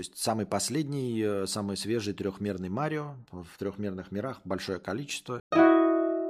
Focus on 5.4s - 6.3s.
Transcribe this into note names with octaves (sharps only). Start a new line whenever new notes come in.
E4 F#4 D#5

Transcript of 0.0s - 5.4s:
есть самый последний, э, самый свежий трехмерный Марио. В трехмерных мирах большое количество,